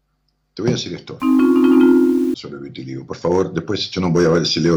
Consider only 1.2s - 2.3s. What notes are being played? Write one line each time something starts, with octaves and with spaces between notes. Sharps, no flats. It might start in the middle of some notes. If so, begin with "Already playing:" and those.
C4 D#4
C#4 F4
C4 D#4
C#4 F4
C4 D#4
C#4 F4